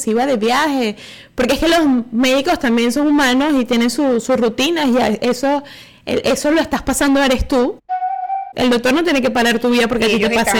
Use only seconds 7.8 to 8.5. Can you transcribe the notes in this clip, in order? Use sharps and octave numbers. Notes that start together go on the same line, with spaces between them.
F#5
G5
F#5
G5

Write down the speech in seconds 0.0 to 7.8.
se iba de viaje, porque es que los médicos también son humanos y tienen su- sus rutinas y eso, eso lo estás pasando eres tú.